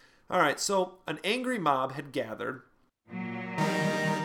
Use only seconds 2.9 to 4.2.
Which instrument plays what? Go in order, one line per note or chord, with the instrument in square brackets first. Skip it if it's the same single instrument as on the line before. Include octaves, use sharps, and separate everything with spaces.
[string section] A#2 F#3
[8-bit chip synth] D#3 G3 [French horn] D#4 [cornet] A#5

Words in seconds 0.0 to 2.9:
All right, so an angry mob had gathered,